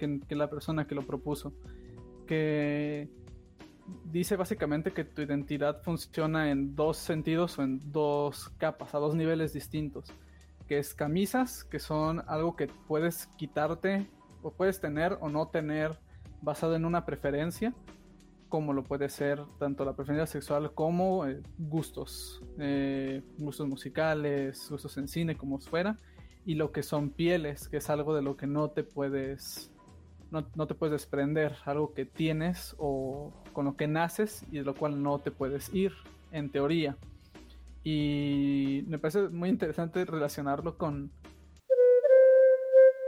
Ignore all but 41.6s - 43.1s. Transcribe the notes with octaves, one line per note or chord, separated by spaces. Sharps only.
C5
B4
D5
C5
C5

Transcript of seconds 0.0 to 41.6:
quién, es la persona que lo propuso. Que dice básicamente que tu identidad funciona en dos sentidos o en dos capas, a dos niveles distintos. Que es camisas, que son algo que puedes quitarte o puedes tener o no tener basado en una preferencia como lo puede ser tanto la preferencia sexual como eh, gustos, eh, gustos musicales, gustos en cine, como fuera, y lo que son pieles, que es algo de lo que no te puedes, no, te puedes desprender, algo que tienes o con lo que naces y de lo cual no te puedes ir, en teoría. Y me parece muy interesante relacionarlo con,